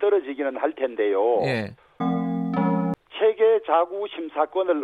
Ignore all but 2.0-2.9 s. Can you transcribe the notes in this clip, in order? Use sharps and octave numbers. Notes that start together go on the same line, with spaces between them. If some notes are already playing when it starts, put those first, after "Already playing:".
Already playing: F3 A3 C4 F#5
F3 G#3 C#4